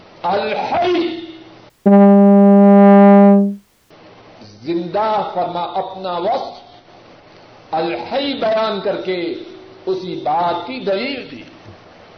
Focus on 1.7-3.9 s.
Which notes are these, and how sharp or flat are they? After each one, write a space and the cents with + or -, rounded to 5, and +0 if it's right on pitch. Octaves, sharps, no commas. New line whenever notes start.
G3 +35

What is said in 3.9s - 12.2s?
زندہ فرما اپنا وقت الحی بیان کر کے اسی بات کی دلیل دی۔